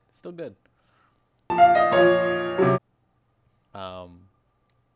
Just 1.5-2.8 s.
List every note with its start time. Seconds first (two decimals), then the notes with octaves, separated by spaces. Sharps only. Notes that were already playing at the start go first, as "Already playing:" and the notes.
Already playing: A#2 F3 A5
1.58 F5
1.75 D#5
1.91 A#2 F3 C#5
2.58 C3 F#3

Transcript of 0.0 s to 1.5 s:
Still good.